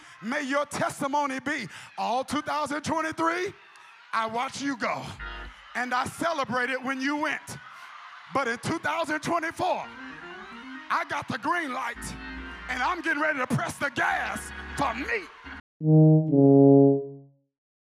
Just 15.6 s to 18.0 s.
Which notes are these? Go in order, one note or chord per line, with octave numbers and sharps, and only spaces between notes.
D#3
C#3